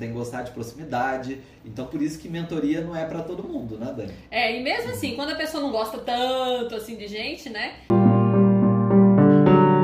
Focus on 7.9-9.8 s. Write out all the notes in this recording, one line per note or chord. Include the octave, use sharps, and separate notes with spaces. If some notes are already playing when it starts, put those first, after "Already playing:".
Already playing: A#2 G3 F4 G4
A#2
G3
A#2
G3
D3
F#3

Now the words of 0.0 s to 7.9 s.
tem que gostar de proximidade. Então por isso que mentoria não é para todo mundo, né, Dani? É, e mesmo assim, quando a pessoa não gosta tanto assim de gente, né?